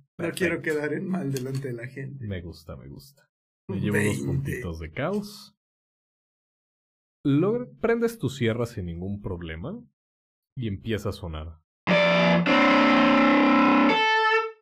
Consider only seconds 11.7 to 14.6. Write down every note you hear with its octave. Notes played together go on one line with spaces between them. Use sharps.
F2 D5
C4 D4
A4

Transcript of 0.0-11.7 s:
No quiero quedar en mal delante de la gente. Me gusta, me gusta. Me llevo unos 20. puntitos de caos. Logra- prendes tu sierra sin ningún problema y empieza a sonar.